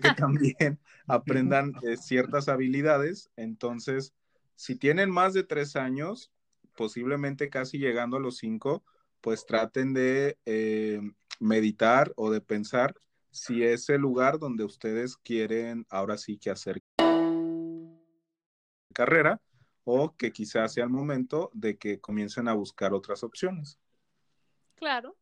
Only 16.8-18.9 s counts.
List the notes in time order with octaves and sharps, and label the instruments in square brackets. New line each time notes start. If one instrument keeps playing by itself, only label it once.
[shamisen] E3